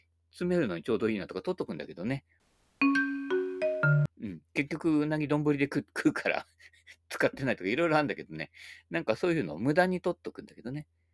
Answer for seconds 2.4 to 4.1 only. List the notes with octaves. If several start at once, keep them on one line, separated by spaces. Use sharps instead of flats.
C#4
G6
F#4
D#5
D3